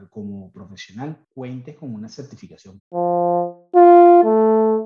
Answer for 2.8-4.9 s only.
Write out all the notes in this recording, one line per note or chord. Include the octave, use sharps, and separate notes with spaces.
F3
F4
A3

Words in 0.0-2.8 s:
como profesional cuentes con una certificación